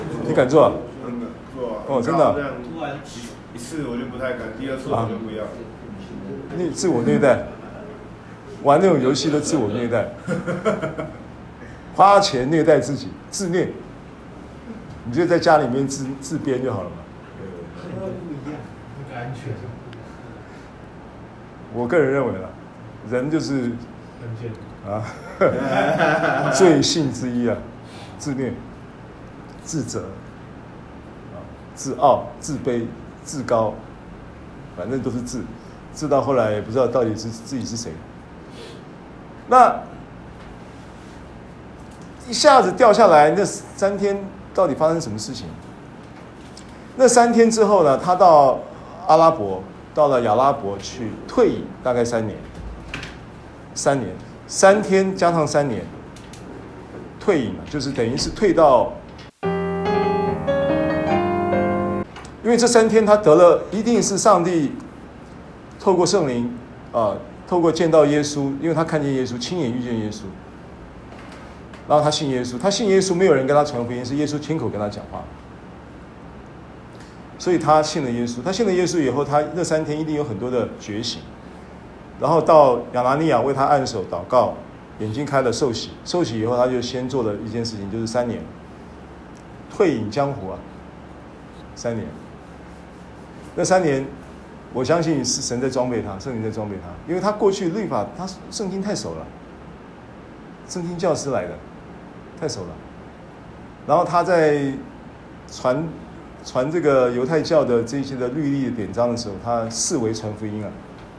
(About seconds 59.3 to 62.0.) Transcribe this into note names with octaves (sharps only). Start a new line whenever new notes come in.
F2 G4
G1 G#4
G4
G#4
D#2
C#4 C#5
C#5
F1 D#4 D#5
D#4 D#5
G5
G2 F4 F5
G1 C5 C6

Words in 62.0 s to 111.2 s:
因为这三天他得了，一定是上帝透过圣灵啊，透过见到耶稣，因为他看见耶稣，亲眼遇见耶稣。然后他信耶稣，他信耶稣，没有人跟他传福音，是耶稣亲口跟他讲话，所以他信了耶稣。他信了耶稣以后，他那三天一定有很多的觉醒。然后到亚拿尼亚为他按手祷告，眼睛开了，受洗。受洗以后，他就先做了一件事情，就是三年退隐江湖啊，三年。那三年，我相信是神在装备他，圣灵在装备他，因为他过去律法，他圣经太熟了，圣经教师来的。太熟了，然后他在传传这个犹太教的这些的律例的典章的时候，他视为传福音啊，